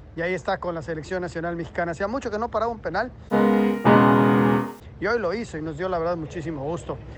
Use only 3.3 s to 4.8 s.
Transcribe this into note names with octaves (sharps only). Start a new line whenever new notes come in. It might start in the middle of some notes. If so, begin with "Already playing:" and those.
Already playing: C#2 C#3 G#3 B3 A#4
E1 E2 C#3 G#3 B3